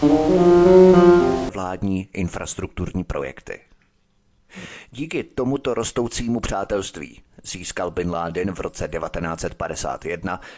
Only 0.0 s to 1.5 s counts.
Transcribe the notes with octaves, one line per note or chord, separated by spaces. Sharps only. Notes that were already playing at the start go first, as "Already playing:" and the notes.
D3
D#3
F#3
F3
F#3
F3
C3